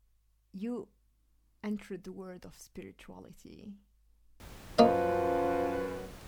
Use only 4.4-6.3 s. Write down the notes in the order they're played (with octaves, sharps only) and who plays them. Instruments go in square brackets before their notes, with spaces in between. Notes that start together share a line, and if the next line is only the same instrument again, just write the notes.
[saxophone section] F#2 B4 [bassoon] F3 [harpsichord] A#3 D#5